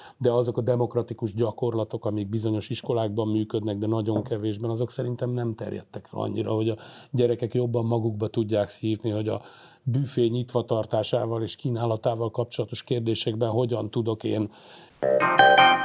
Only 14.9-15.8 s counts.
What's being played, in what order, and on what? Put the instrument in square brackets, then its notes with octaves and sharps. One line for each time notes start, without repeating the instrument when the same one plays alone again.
[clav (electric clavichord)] C2
C3 F3 C4 D#4
[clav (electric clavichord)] C2 [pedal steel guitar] G5
[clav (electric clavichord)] C3 F3 C4 D#4 [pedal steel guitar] G5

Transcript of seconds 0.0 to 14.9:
de azok a demokratikus gyakorlatok, amik bizonyos iskolákban működnek, de nagyon kevésben, azok szerintem nem terjedtek el annyira, hogy a gyerekek jobban magukba tudják szívni, hogy a büfé nyitva tartásával és kínálatával kapcsolatos kérdésekben hogyan tudok én